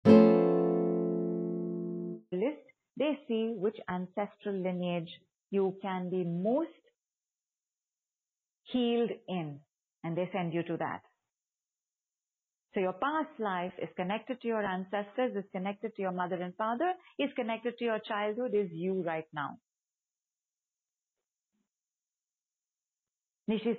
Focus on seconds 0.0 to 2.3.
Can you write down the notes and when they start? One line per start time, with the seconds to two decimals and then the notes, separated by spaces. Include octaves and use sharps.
0.05 F3 A3 B3 C#4 B4 C5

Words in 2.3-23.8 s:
list, they see which ancestral lineage you can be most healed in and they send you to that. So your past life is connected to your ancestors, is connected to your mother and father, is connected to your childhood, is you right now. Nishi